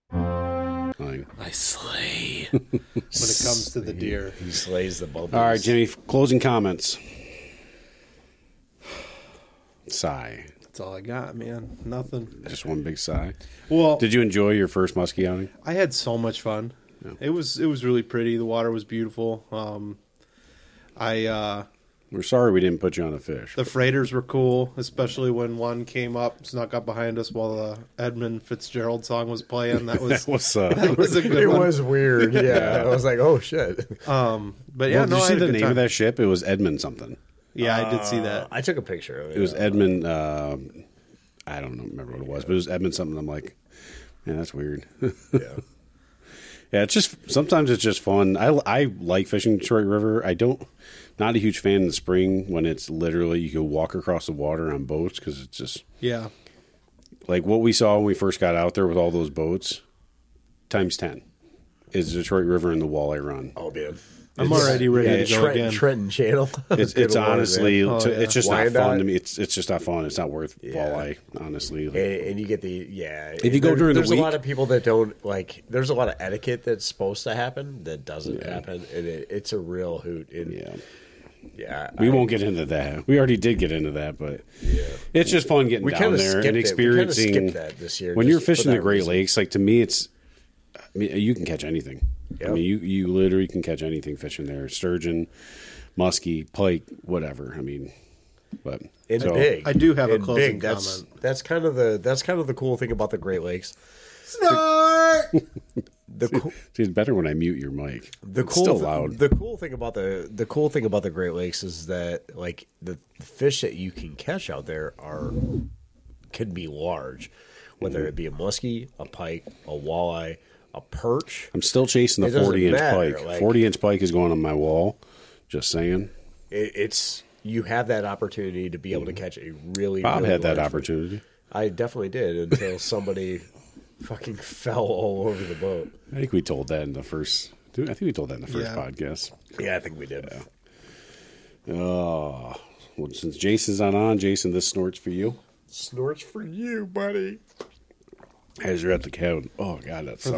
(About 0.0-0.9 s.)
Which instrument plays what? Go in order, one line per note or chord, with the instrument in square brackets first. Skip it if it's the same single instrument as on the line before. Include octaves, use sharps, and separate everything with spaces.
[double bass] F2 [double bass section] C4